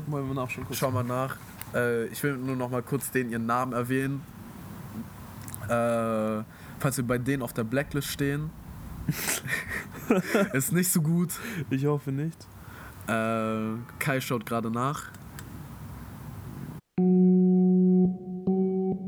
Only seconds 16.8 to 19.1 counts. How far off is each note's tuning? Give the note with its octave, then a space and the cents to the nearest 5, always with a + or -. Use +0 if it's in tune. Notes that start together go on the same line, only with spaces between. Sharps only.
F#3 -15
F#3 +35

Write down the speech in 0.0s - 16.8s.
Wollen wir nachschauen kurz. Schau mal nach. Äh, ich will nur noch mal kurz den ihren Namen erwähnen. Äh, falls wir bei denen auf der Blacklist stehen. ist nicht so gut. Ich hoffe nicht. Äh, Kai schaut gerade nach.